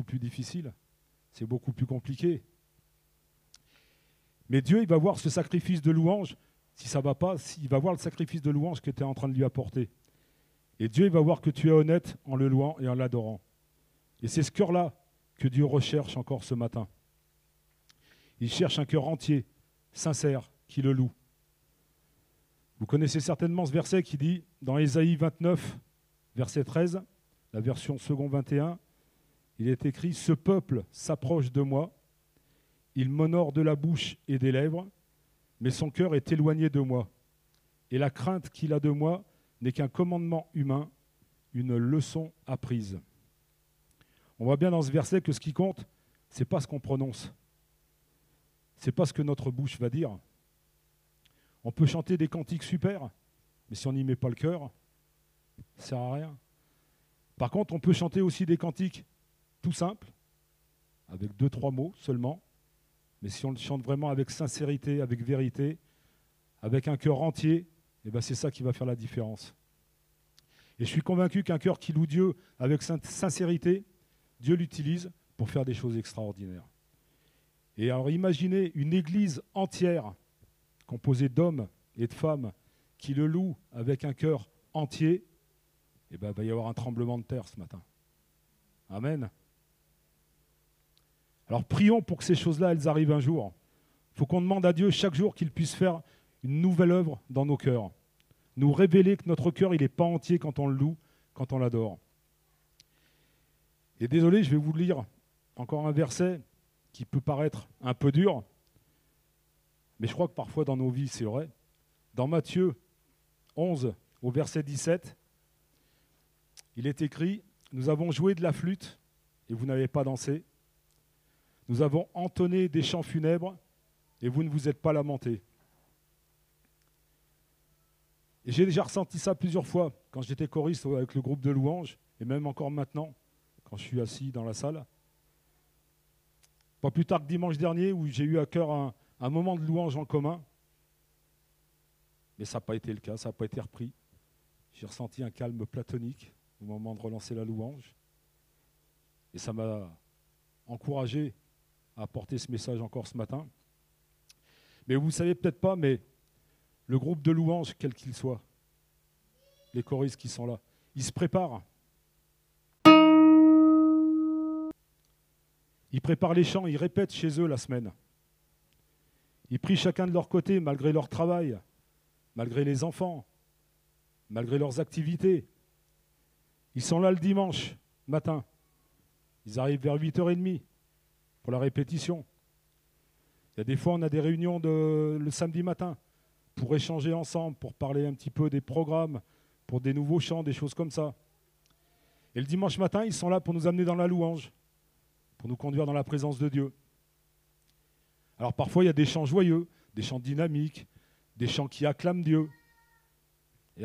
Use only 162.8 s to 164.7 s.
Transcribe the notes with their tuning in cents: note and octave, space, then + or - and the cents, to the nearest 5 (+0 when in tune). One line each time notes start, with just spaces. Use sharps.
D#4 +20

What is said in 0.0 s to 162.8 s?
plus difficile, c'est beaucoup plus compliqué. Mais Dieu, il va voir ce sacrifice de louange. Si ça ne va pas, il va voir le sacrifice de louange que tu es en train de lui apporter. Et Dieu, il va voir que tu es honnête en le louant et en l'adorant. Et c'est ce cœur-là que Dieu recherche encore ce matin. Il cherche un cœur entier, sincère, qui le loue. Vous connaissez certainement ce verset qui dit, dans Ésaïe 29, verset 13, la version second 21, il est écrit, Ce peuple s'approche de moi, il m'honore de la bouche et des lèvres, mais son cœur est éloigné de moi. Et la crainte qu'il a de moi n'est qu'un commandement humain, une leçon apprise. On voit bien dans ce verset que ce qui compte, c'est pas ce qu'on prononce. C'est pas ce que notre bouche va dire. On peut chanter des cantiques super, mais si on n'y met pas le cœur, ça sert à rien. Par contre, on peut chanter aussi des cantiques tout simple, avec deux, trois mots seulement, mais si on le chante vraiment avec sincérité, avec vérité, avec un cœur entier, eh ben c'est ça qui va faire la différence. Et je suis convaincu qu'un cœur qui loue Dieu avec sincérité, Dieu l'utilise pour faire des choses extraordinaires. Et alors imaginez une église entière composée d'hommes et de femmes qui le louent avec un cœur entier, eh ben, il va y avoir un tremblement de terre ce matin. Amen. Alors prions pour que ces choses-là, elles arrivent un jour. Il faut qu'on demande à Dieu chaque jour qu'il puisse faire une nouvelle œuvre dans nos cœurs. Nous révéler que notre cœur, il n'est pas entier quand on le loue, quand on l'adore. Et désolé, je vais vous lire encore un verset qui peut paraître un peu dur, mais je crois que parfois dans nos vies, c'est vrai. Dans Matthieu 11, au verset 17, il est écrit, Nous avons joué de la flûte et vous n'avez pas dansé. Nous avons entonné des chants funèbres et vous ne vous êtes pas lamentés. Et j'ai déjà ressenti ça plusieurs fois quand j'étais choriste avec le groupe de louanges, et même encore maintenant, quand je suis assis dans la salle. Pas plus tard que dimanche dernier, où j'ai eu à cœur un, moment de louange en commun, mais ça n'a pas été le cas, ça n'a pas été repris. J'ai ressenti un calme platonique au moment de relancer la louange, et ça m'a encouragé à apporter ce message encore ce matin. Mais vous ne savez peut-être pas, mais le groupe de louanges, quel qu'il soit, les choristes qui sont là, ils se préparent.